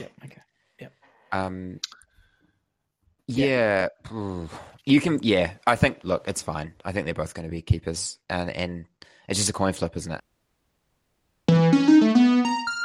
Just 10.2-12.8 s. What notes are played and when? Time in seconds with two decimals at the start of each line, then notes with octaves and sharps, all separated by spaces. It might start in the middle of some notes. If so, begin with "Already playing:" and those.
11.48 E3
11.73 C#4
11.88 D#4
12.01 A3
12.15 B3
12.45 A#5
12.67 F6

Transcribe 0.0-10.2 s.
Yeah, okay. Um, yeah, phew. you can. Yeah, I think. Look, it's fine. I think they're both going to be keepers, and and it's just a coin flip, isn't it?